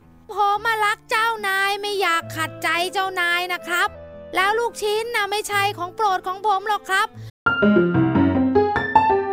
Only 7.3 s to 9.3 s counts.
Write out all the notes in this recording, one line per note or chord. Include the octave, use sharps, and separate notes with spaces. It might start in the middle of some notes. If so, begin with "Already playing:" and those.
F6
G#3
F3
C2
F#2
C4
G#4
A6
A5
G4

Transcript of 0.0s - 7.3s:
ผมมารักเจ้านายไม่อยากขัดใจเจ้านายนะครับแล้วลูกชิ้นนะไม่ใช่ของโปรดของผมหรอกครับ